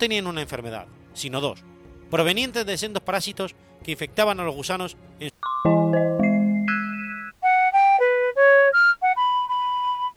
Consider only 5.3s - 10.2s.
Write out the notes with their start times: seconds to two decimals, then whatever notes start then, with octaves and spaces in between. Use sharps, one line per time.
5.43 C6 D6
5.65 E3 E4 D#5 G#5
5.93 C5 D#5
6.19 G#3 C7
6.68 E6 F#6 G#6 B6 D#7 E7
7.43 F#5
7.73 G5
8.00 B4
8.36 C#5
8.73 F6
9.02 F#5
9.17 B5
9.49 B5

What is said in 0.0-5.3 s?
tenían una enfermedad, sino dos, provenientes de sendos parásitos que infectaban a los gusanos en